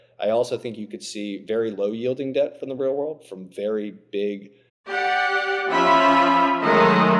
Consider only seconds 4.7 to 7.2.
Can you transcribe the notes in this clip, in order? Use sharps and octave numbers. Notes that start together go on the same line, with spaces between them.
G4 D5 F#5
F3 C#4 F4 E5 B5
D#3 F#3 G#3 A3 D#5 E5